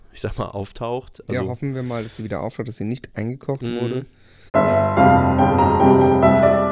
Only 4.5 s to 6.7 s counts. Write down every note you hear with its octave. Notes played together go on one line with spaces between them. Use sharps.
G1 E5
F2 C3 G3 C4 F5
G1 G5
A#5
F2 C3 G3 C4 G5
G5
C2 E5
D5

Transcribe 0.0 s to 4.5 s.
ich sag mal, auftaucht. ja, Also, hoffen wir mal, dass sie wieder aufschaut, dass sie nicht eingekocht Mhm. wurde.